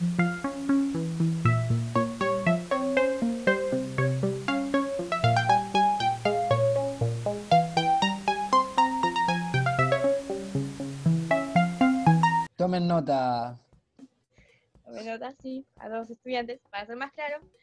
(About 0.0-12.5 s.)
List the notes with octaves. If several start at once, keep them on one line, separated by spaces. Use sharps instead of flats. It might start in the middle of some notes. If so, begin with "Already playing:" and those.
Already playing: F3
F3 F5
C#4
C#4
E3
E3
A#2 E5
A#2
A#2 C#5
G3 C#5
F3 E5
C4 C#5
C#4 C5
A#3
G3 C5
C3
C3 C#5
G3
C#4 F5
C#4 C#5
F3
E5
A#2 F5
G5
G3 G#5
G3 G#5
A#2 G5
G#3 F5
A#2 C#5
C#4
A#2
G#3
E3 F5
E3 G5
G3 A#5
G3 G#5
C4 C6
C4 A#5
F3 A#5
A#5
F3 G#5
C3 G5
F5
C3 E5
C#5
C#4
G3
C#3
C#3
E3
C#4 E5
F3 F5
C4 F5
E3 G#5
A#5